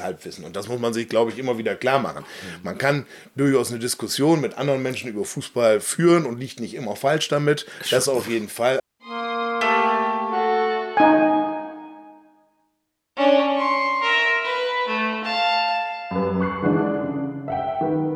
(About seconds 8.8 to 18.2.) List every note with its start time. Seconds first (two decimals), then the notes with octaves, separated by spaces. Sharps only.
9.02 A#3 C6 D#6
9.61 A3 G4
10.30 F#4 A4
10.97 D#4 G#5
13.17 C#4 D4
13.55 C6 C#6
14.02 A#4 E5
14.44 B4
14.88 A3
15.24 F5 A5
16.11 F#2 G3 B4
16.41 C#6 F#6 C7
16.62 D3 E3 G#3 D4 D#4
17.03 C#3
17.48 E5 F#5 G5
17.81 D#3 B4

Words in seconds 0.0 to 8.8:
Halbwissen. Und das muss man sich, glaube ich, immer wieder klar machen. Man kann durchaus eine Diskussion mit anderen Menschen über Fußball führen und liegt nicht immer falsch damit. Das auf jeden Fall.